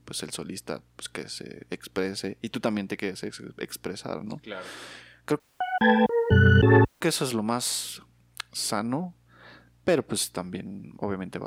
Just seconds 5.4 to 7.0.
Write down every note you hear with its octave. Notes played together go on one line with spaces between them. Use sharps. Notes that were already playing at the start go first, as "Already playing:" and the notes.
F#5
A3 B4 G5 A5 G#6
A#4
F#2 B2 G3 A4 F#6
A2 C#4 F#4 G#4 A4 A5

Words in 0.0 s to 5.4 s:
pues, el solista, pues, que se exprese. Y tú también te quieres ex- expresar, ¿no? Claro. Creo